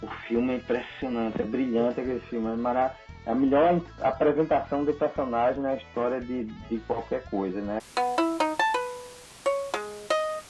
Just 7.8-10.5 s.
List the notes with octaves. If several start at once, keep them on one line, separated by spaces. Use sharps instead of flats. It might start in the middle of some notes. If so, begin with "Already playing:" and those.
B3
E4
D#4
A5
B4
C#5
G#3
D#5